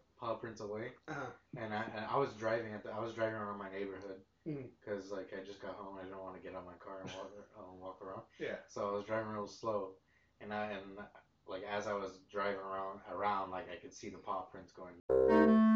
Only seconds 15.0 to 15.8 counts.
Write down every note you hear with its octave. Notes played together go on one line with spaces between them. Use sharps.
C2
A3 D#4
A3